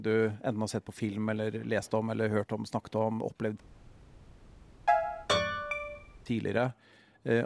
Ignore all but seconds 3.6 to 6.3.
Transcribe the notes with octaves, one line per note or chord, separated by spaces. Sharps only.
E5 F5 G#5
F2 G#2 D5 C#6 F#6
D6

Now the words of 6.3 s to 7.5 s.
tidligere. Eh,